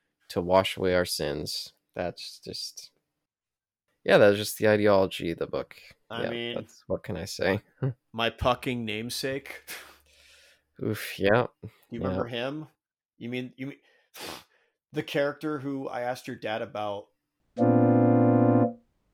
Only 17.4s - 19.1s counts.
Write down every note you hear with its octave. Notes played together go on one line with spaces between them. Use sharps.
A#2 B3 C4 D4 F4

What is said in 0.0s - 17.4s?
to wash away our sins. That's just yeah, that's just the ideology of the book. I yeah, mean- that's, what can I say? My pucking namesake. Oof, yeah, You Yeah. remember him? You mean you mean the character who I asked your dad about